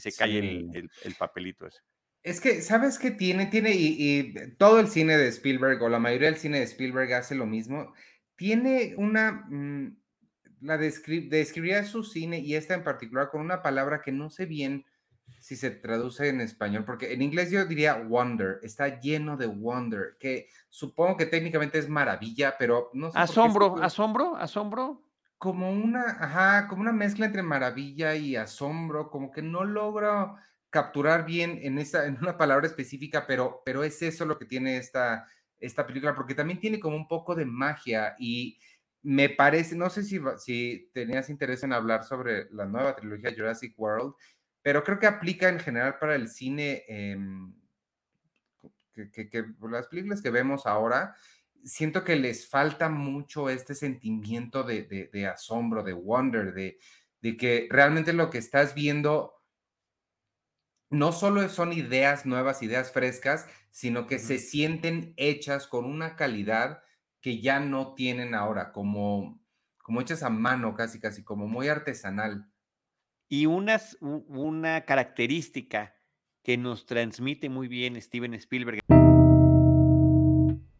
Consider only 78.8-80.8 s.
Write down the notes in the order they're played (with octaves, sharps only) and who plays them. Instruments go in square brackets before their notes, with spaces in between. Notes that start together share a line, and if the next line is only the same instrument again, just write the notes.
[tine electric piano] E2 C3 D#4 E5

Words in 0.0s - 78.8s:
se cae el, el papelito ese. Es que, ¿sabes qué tiene? Tiene, y, todo el cine de Spielberg, o la mayoría del cine de Spielberg hace lo mismo. Tiene una, mm, la describiría su cine y esta en particular con una palabra que no sé bien si se traduce en español, porque en inglés yo diría wonder, está lleno de wonder, que supongo que técnicamente es maravilla, pero no sé. Asombro, asombro, asombro. Como una, ajá, como una mezcla entre maravilla y asombro, como que no logro capturar bien en, esa, en una palabra específica, pero, pero es eso lo que tiene esta, esta película, porque también tiene como un poco de magia y me parece, no sé si, si tenías interés en hablar sobre la nueva trilogía Jurassic World, pero creo que aplica en general para el cine, em, que, las películas que vemos ahora, siento que les falta mucho este sentimiento de, asombro, de wonder, de, de que realmente lo que estás viendo no solo son ideas nuevas, ideas frescas, sino que se sienten hechas con una calidad que ya no tienen ahora, como, como hechas a mano casi, casi, como muy artesanal. Y unas, una característica que nos transmite muy bien Steven Spielberg